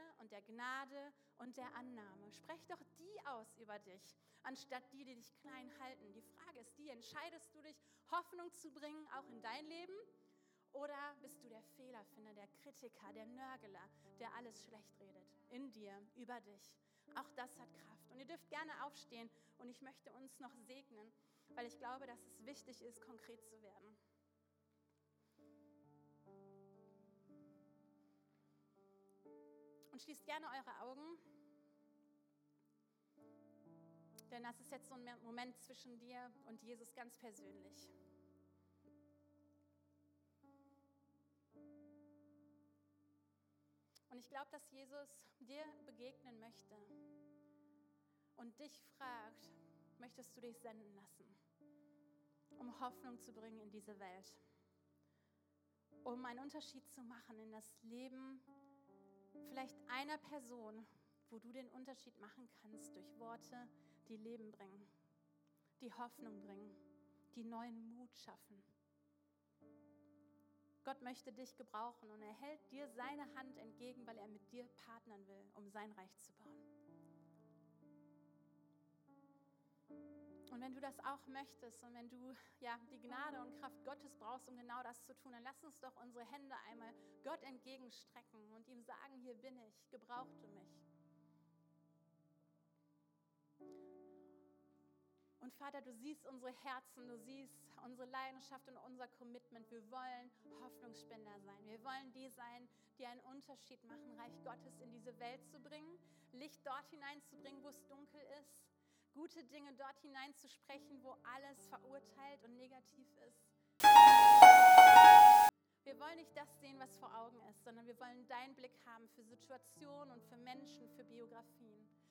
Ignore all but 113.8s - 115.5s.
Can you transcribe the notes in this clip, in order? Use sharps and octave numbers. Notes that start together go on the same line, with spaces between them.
G#5
A#5
G#5
F#5
F#5
G#5
A#5
G#5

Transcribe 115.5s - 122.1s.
Wir wollen nicht das sehen, was vor Augen ist, sondern wir wollen deinen Blick haben für Situationen und für Menschen, für Biografien.